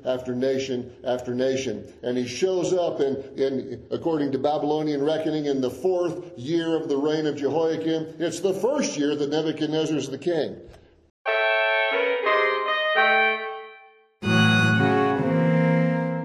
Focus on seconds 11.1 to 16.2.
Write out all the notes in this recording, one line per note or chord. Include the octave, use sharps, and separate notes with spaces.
A4 C#5 E5 G5 A5
B3 C#4 A#4
C3 G#4 D#5 C6
D#5
A3 G5
A2 E3 F#3 D#6 F#6
C#3 F#4
E3 A#3 C4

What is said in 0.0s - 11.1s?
after nation after nation. And he shows up in, in according to Babylonian reckoning, in the fourth year of the reign of Jehoiakim. It's the first year that Nebuchadnezzar is the king.